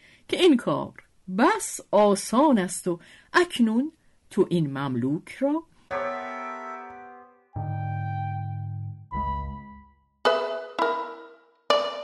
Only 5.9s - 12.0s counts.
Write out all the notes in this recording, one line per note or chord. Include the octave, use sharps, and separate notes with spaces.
B3 G4 A4 A#4 C5 C#5 E5
G#2 D3 G5
G1 C#2 G#3 B5
G#4 B4 E5
E4 A#4
D5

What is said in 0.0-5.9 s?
که این کار بس آسان است و اکنون تو این مملوک را